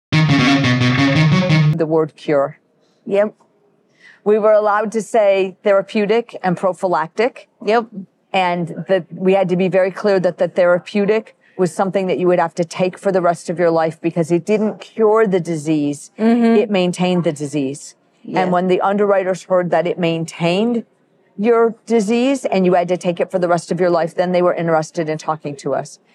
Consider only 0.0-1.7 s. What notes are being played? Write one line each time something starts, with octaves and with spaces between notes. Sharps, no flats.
D#3
C#3
B2
C#3
B2
B2
C#3
D#3
F#3
D#3